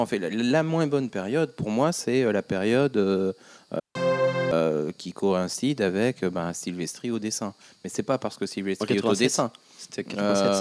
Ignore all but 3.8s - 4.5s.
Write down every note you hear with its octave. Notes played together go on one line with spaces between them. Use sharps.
C3 F3 C5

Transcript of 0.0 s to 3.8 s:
En fait, la, moins bonne période pour moi, c'est la période